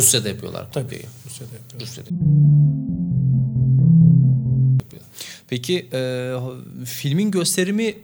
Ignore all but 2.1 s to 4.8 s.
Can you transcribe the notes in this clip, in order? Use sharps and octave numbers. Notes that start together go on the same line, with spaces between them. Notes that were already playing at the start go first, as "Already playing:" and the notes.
Already playing: F3
D3
A3
C4
F3
C3
A3
C3
E3
C3
A3
C3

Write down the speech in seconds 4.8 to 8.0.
yapıyorlar. Peki e, filmin gösterimi